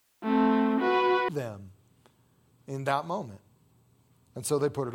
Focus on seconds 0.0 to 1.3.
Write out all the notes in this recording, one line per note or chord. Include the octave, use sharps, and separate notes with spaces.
A3 C4
F#4 B4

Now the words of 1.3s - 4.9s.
them in that moment. And so they put it